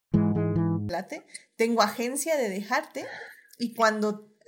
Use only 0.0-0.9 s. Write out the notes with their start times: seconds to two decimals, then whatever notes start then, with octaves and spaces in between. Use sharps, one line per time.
0.14 G#2 E3 G#3
0.35 E3 G#3
0.56 E3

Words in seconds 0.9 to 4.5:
late. Tengo agencia de dejarte y cuando